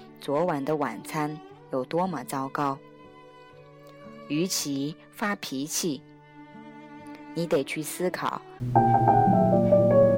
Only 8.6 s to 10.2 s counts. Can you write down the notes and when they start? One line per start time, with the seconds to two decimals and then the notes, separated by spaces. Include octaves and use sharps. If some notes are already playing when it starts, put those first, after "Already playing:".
Already playing: B2
8.75 A#2 G5
8.94 G5
9.01 A#2
9.08 G5
9.13 F#5
9.27 F#3
9.33 E5
9.52 A#2 D5
9.72 D5
9.78 A#2
9.91 C#5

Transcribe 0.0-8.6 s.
昨晚的晚餐有多么糟糕。与其发脾气，你得去思考